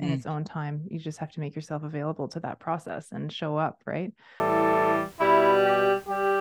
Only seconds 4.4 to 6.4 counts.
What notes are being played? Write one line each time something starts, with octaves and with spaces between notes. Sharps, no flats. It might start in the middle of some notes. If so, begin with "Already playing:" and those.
Already playing: A2 E3 G3 A4
B2 G3 E4
G4
G3 G4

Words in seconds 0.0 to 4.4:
in its own time. You just have to make yourself available to that process and show up right